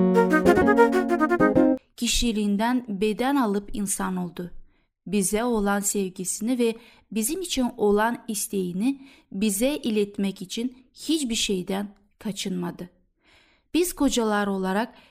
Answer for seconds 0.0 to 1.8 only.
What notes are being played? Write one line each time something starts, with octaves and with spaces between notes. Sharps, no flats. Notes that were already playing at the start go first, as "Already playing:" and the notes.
Already playing: F#3 A#3
A#4
D#4
G#3 C4 F4
D#4 F#4
A#3 C#4 G#4
A#4
F#4
F4
D#4
F4
G#3 C4 D#4
C4 D#4 F4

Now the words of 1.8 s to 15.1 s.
kişiliğinden beden alıp insan oldu. Bize olan sevgisini ve bizim için olan isteğini bize iletmek için hiçbir şeyden kaçınmadı. Biz kocalar olarak